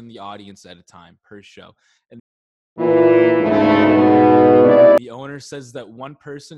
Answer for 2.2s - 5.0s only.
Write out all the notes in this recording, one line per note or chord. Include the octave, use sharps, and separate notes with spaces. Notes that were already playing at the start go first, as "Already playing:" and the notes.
A#2 E3 A#3
D2 G#2 C#3 A3
B2
C3 E4 D5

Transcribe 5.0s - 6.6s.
the owner says that one person